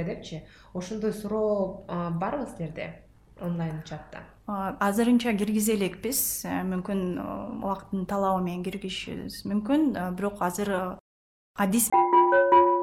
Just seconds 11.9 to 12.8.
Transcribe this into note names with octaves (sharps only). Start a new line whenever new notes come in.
F4 G5
F4
C#5
F4